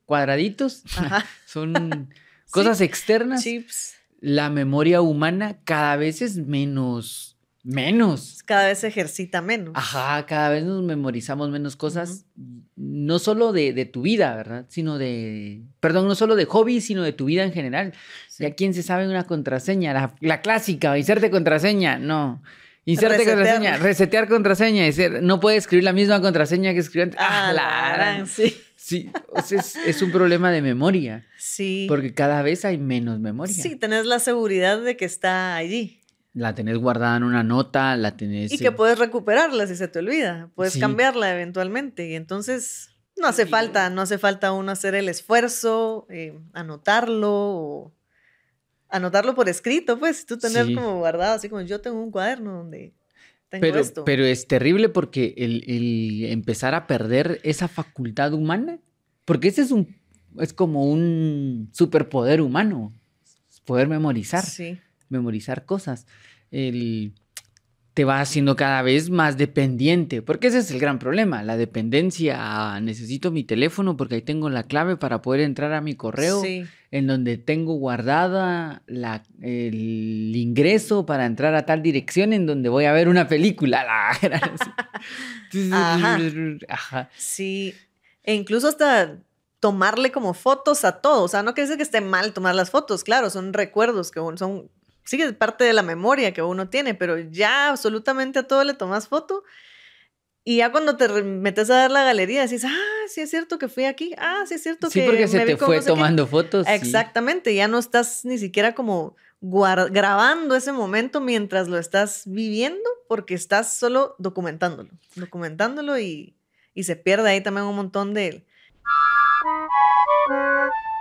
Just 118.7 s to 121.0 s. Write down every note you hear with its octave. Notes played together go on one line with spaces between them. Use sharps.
D6 E6 F6 G#6
D#4 B5
G#5 B5 C#6
D5 B5 C#6 D6
C#4 C5 F#6
A5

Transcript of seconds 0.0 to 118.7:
Cuadraditos, son cosas externas. Chips la memoria humana cada vez es menos, menos. Cada vez se ejercita menos. Ajá, cada vez nos memorizamos menos cosas, no solo de, tu vida, ¿verdad? Sino de, perdón, no solo de hobby, sino de tu vida en general. ¿Ya quién se sabe una contraseña? La, la clásica, inserte contraseña, no. Inserte contraseña, resetear contraseña, no puede escribir la misma contraseña que escribió antes. Ah, la, sí. Sí, es, un problema de memoria. Sí. Porque cada vez hay menos memoria. Sí, tenés la seguridad de que está allí. La tenés guardada en una nota, la tenés... Y que puedes recuperarla si se te olvida. Puedes cambiarla eventualmente. Y entonces no hace falta, no hace falta uno hacer el esfuerzo, eh, anotarlo o anotarlo por escrito, pues, tú tener como guardado, así como yo tengo un cuaderno donde pero, Pero es terrible porque el, empezar a perder esa facultad humana, porque ese es un, es como un superpoder humano, poder memorizar, memorizar cosas. El, te va haciendo cada vez más dependiente, porque ese es el gran problema, la dependencia necesito mi teléfono porque ahí tengo la clave para poder entrar a mi correo, en donde tengo guardada la, el ingreso para entrar a tal dirección en donde voy a ver una película. Ajá. Sí, e incluso hasta tomarle como fotos a todo, o sea, no quiere decir que esté mal tomar las fotos, claro, son recuerdos que son sí es parte de la memoria que uno tiene, pero ya absolutamente a todo le tomas foto. Y ya cuando te metes a ver la galería, decís, ah, sí es cierto que fui aquí, ah, sí es cierto que. Sí, porque se te fue tomando fotos. Exactamente, ya no estás ni siquiera como grabando ese momento mientras lo estás viviendo, porque estás solo documentándolo, documentándolo y, y se pierde ahí también un montón de,